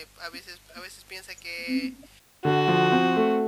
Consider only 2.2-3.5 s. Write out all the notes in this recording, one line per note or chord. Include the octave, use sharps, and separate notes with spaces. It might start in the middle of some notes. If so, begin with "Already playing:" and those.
D3 F#4
F3
C4
A3